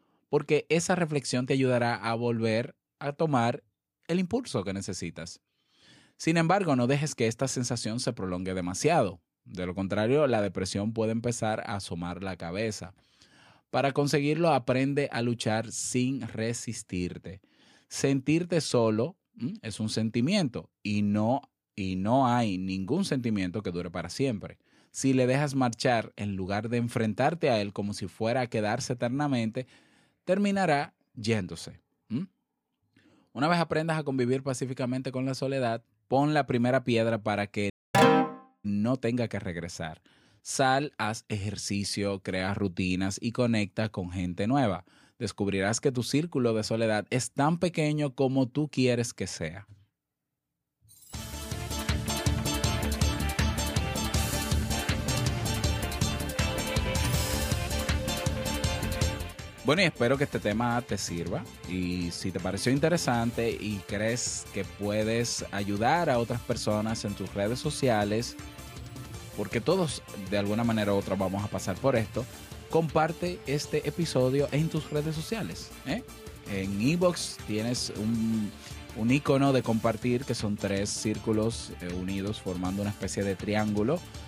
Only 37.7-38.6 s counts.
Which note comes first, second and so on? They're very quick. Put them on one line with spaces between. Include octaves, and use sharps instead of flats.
G3 D#3 C4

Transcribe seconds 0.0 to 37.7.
porque esa reflexión te ayudará a volver a tomar el impulso que necesitas. Sin embargo, no dejes que esta sensación se prolongue demasiado. De lo contrario, la depresión puede empezar a asomar la cabeza. Para conseguirlo, aprende a luchar sin resistirte. Sentirte solo es un sentimiento y no, y no hay ningún sentimiento que dure para siempre si le dejas marchar en lugar de enfrentarte a él como si fuera a quedarse eternamente, terminará yéndose. Una vez aprendas a convivir pacíficamente con la soledad, pon la primera piedra para que